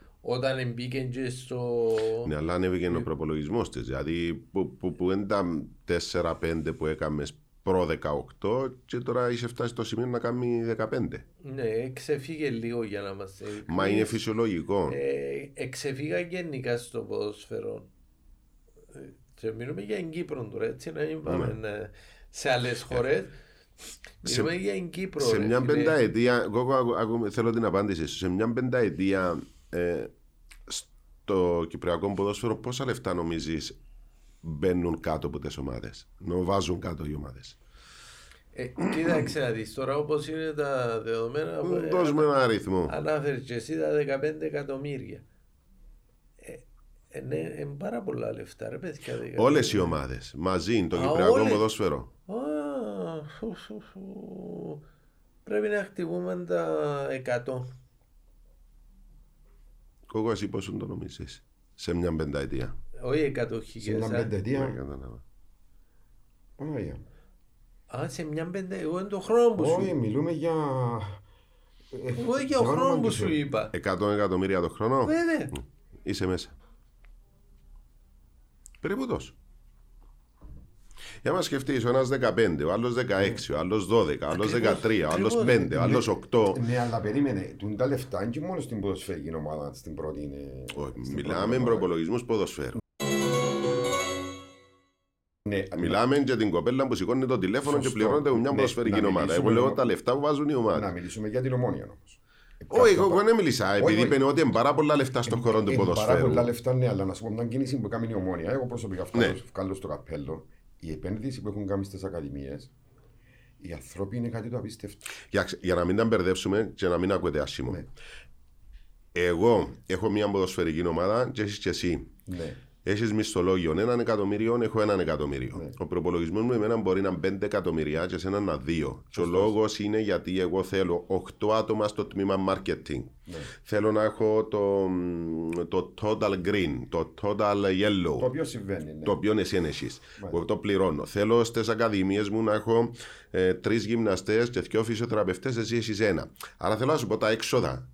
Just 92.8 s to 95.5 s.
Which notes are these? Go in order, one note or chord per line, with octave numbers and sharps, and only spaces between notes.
C#2 E5
E5
B2 B4
C#5
C#2
B2
F#2 F#5
C#5
E5